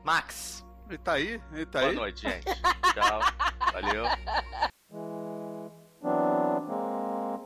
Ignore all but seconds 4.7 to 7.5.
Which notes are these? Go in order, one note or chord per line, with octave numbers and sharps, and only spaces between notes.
E3 G#3
E3 F#3 B3 C4 D4
G#3 A#3 C4